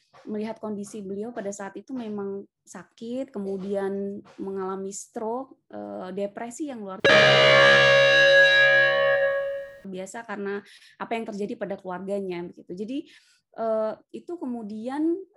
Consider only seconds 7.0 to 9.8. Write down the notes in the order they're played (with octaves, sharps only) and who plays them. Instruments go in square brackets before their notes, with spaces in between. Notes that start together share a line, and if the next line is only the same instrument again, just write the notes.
[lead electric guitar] C#5 D#5